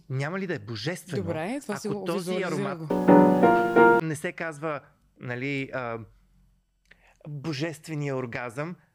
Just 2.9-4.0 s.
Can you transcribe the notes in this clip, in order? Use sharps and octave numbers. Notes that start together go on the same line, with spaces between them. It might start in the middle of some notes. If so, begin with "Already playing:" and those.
Already playing: F#3 B3 D4 G#4
F#3 B3 D4 G#4
A#3 F4 A#4
A#3 F4 A#4